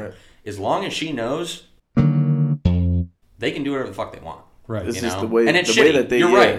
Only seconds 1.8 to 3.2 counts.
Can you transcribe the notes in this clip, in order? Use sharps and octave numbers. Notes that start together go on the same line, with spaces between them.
D3 D#3 F#3 A#3
F2